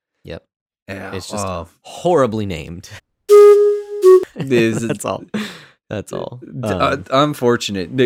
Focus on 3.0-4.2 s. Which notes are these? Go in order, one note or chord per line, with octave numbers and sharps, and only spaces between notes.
G#4
F#4